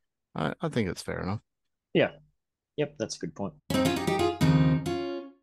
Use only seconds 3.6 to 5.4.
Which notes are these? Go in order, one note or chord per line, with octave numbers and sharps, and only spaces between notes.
C#4
C4 D#4
C#4 F4
D#4 G4
D#4 G4
F4 G#4
D#2 C#3 F3 C4 D#4
C#4 F4